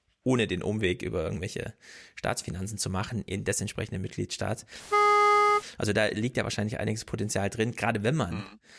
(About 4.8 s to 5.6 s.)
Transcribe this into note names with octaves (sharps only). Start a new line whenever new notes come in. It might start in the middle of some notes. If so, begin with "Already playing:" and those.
G#4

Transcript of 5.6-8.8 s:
Also da liegt ja wahrscheinlich einiges Potenzial drin, gerade wenn man mhm.